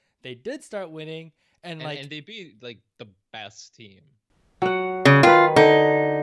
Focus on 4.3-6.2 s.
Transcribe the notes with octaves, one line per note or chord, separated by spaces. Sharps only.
F#3 F#5
C#3
D#3 F4 B4
D3 D#4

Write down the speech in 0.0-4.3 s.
They did start winning, and, and, like and they beat like the best team.